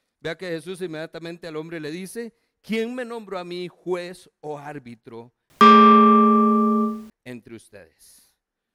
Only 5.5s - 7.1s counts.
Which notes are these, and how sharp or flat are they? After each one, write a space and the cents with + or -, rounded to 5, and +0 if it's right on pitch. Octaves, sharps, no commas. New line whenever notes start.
A3 +0 G#4 +0 D6 +0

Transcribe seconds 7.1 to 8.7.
entre ustedes?